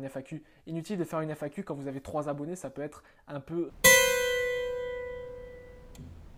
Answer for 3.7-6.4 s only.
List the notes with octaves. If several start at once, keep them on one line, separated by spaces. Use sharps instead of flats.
B4 C5